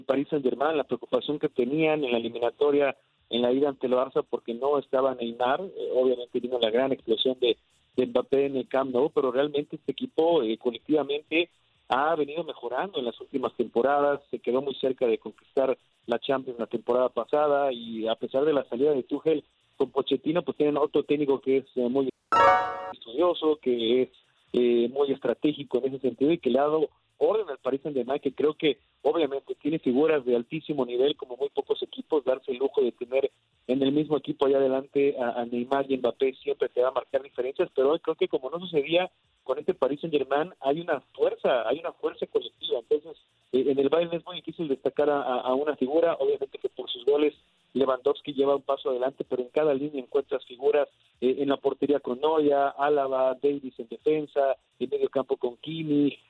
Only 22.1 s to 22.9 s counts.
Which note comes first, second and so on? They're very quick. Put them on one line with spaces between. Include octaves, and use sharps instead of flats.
E6 A#5 C#5 D6 F#5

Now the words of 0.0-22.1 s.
Paris Saint-Germain, la preocupación que tenían en la eliminatoria, en la ida ante el Barça, porque no estaba Neymar. Eh, obviamente vino la gran explosión de, Mbappé en el Camp Nou, pero realmente este equipo eh, colectivamente ha venido mejorando en las últimas temporadas, se quedó muy cerca de conquistar la Champions la temporada pasada y a pesar de la salida de Tuchel con Pochettino, pues tienen otro técnico que es eh, muy